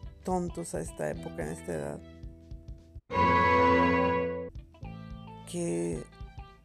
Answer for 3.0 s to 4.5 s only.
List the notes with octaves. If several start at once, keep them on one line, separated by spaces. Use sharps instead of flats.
F2 B4 C#5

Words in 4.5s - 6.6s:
que